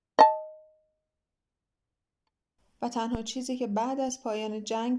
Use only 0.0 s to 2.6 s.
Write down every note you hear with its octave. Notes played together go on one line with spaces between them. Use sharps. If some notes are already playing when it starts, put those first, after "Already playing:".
D#5 A5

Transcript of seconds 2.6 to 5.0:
و تنها چیزی که بعد از پایان جنگ